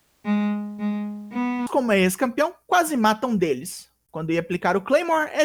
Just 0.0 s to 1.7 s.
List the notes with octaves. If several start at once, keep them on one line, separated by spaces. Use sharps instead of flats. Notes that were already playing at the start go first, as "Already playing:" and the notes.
G#3
G#3
B3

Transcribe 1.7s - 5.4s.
como é ex-campeão, quase mata um deles. Quando ia aplicar o Claymore, é